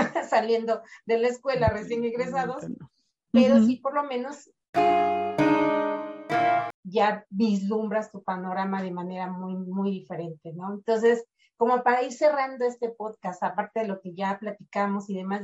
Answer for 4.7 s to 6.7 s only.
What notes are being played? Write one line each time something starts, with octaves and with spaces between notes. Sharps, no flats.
G2 F4 G#4
G#3 D4 D#4
A#2 A#3 E4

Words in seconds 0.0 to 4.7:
saliendo de la escuela recién egresados, pero sí por lo menos